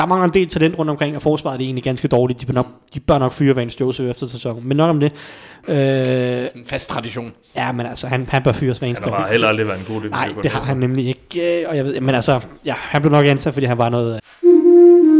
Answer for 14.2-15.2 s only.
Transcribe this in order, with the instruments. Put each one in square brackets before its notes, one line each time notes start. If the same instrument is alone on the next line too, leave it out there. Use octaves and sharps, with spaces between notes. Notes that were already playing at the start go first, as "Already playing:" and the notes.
[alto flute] F4
D#4
F4
D#4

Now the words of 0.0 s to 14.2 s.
Der mangler en del talent rundt omkring, og forsvaret er egentlig ganske dårligt. De bør nok, de bør nok fyre Vance Joseph efter sæsonen. Men nok om det. Øh, Sådan en fast tradition. ja, men altså, han, han bør fyres eneste Han har heller aldrig været en god defensiv Nej, det har han nemlig ikke. øh, Og jeg ved, men altså, ja, han blev nok ansat, fordi han, var noget,